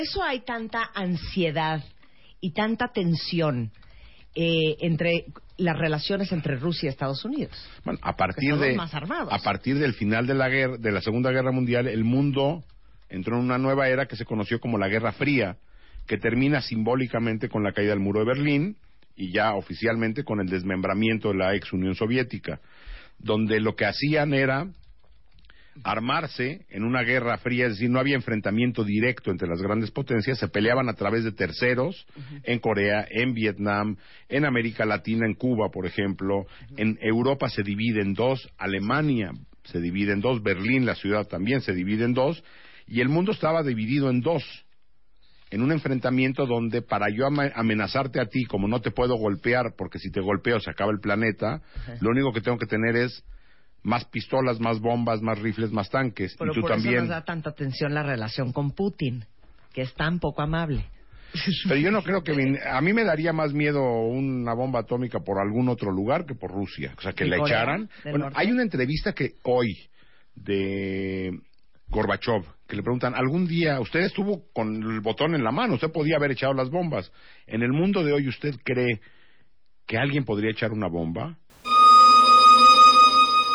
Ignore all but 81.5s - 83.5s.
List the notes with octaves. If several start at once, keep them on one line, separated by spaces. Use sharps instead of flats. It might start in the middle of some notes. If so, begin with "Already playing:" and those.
D#6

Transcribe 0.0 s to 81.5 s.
eso hay tanta ansiedad y tanta tensión eh, entre las relaciones entre Rusia y Estados Unidos. Bueno, a partir de más a partir del final de la guerra, de la Segunda Guerra Mundial, el mundo entró en una nueva era que se conoció como la Guerra Fría, que termina simbólicamente con la caída del muro de Berlín y ya oficialmente con el desmembramiento de la ex Unión Soviética, donde lo que hacían era armarse en una guerra fría, es decir, no había enfrentamiento directo entre las grandes potencias, se peleaban a través de terceros en Corea, en Vietnam, en América Latina, en Cuba, por ejemplo, en Europa se divide en dos, Alemania se divide en dos, Berlín, la ciudad también se divide en dos, y el mundo estaba dividido en dos, en un enfrentamiento donde para yo amenazarte a ti, como no te puedo golpear, porque si te golpeo se acaba el planeta, lo único que tengo que tener es más pistolas, más bombas, más rifles, más tanques. Pero y tú por eso también. nos da tanta atención la relación con Putin, que es tan poco amable. Pero yo no creo que a mí me daría más miedo una bomba atómica por algún otro lugar que por Rusia, o sea que ¿Y le Corea echaran. Bueno, hay una entrevista que hoy de Gorbachev, que le preguntan, algún día usted estuvo con el botón en la mano, usted podía haber echado las bombas. En el mundo de hoy, ¿usted cree que alguien podría echar una bomba?